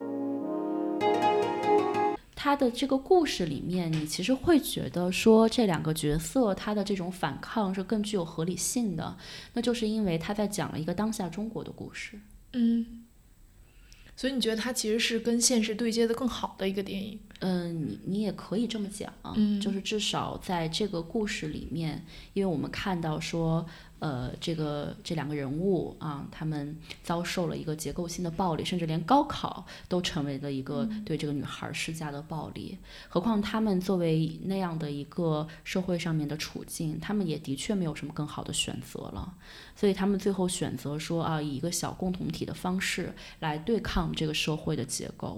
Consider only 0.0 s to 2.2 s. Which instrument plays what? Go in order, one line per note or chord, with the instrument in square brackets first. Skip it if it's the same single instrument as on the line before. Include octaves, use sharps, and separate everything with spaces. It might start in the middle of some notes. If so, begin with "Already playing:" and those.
Already playing: [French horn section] A#2 G#3 C#4 [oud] A#4
[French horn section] F3 G#3 D#4
[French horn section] F3 A#3 D#4 [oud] G#4
[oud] A#4
G#4
A#4
[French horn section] F3 C4 D#4 [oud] G#4
[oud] F#4
G#4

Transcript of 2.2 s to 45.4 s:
他的这个故事里面，你其实会觉得说这两个角色他的这种反抗是更具有合理性的，那就是因为他在讲了一个当下中国的故事。嗯，所以你觉得它其实是跟现实对接的更好的一个电影？嗯，你你也可以这么讲，嗯就是至少在这个故事里面，因为我们看到说，呃，这个这两个人物啊，他们遭受了一个结构性的暴力，甚至连高考都成为了一个对这个女孩施加的暴力。何况他们作为那样的一个社会上面的处境，他们也的确没有什么更好的选择了，所以他们最后选择说啊，以一个小共同体的方式来对抗这个社会的结构。